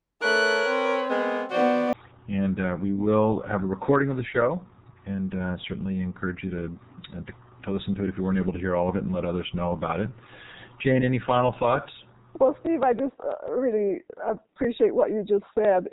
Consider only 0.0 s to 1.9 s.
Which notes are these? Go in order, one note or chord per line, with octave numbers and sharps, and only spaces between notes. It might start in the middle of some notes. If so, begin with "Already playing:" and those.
A3 A#4 B4 C#5 F#6
C4
G#3 A#3 B3
B3 F#4 C5 D5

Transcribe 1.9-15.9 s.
And uh, we will have a recording of the show, and certainly encourage you to, to to listen to it if you weren't able to hear all of it and let others know about it. Jane, any final thoughts? Well, Steve, I just uh, really appreciate what you just said.